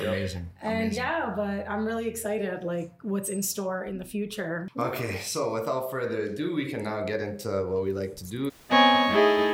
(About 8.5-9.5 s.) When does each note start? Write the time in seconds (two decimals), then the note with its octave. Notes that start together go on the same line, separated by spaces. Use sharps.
8.70 B3 C4 C#5 D#5 G#5
9.11 A3 D#4 E4 G#4 D#5